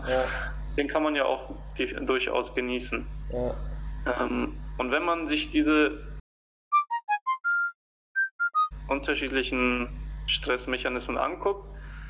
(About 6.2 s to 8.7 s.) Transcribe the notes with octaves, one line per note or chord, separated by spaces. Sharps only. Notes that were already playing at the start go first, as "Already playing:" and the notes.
D6
A#5
G#5
C6
F6
G6
F6
D#6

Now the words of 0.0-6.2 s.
Ja. Den kann man ja auch durchaus genießen. Ähm, und wenn man sich diese